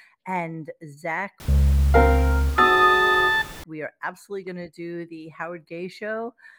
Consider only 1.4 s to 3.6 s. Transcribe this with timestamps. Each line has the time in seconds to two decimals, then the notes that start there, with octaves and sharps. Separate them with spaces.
1.48 C#2
1.94 C4 A#4 F5
2.58 G#2 F#4 A5 D#6 E6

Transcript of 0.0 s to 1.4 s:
and Zach.